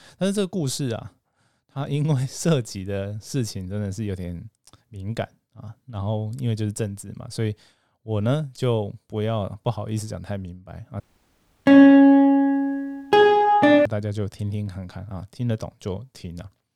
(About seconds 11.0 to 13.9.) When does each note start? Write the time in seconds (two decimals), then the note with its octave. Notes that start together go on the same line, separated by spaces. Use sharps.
11.67 C#4
13.13 G#4
13.63 D4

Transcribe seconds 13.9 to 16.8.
大家就听听看看啊，听得懂就听了